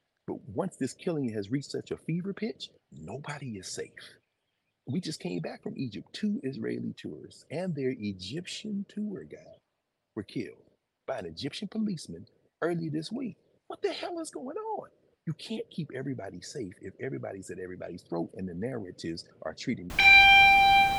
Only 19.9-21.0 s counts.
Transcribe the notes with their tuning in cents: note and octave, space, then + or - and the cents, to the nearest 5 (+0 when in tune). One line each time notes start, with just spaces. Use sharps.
G5 +10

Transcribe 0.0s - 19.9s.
But once this killing has reached such a fever pitch, nobody is safe. We just came back from Egypt. Two Israeli tourists and their Egyptian tour guide were killed by an Egyptian policeman early this week. What the hell is going on? You can't keep everybody safe if everybody's at everybody's throat and the narratives are treating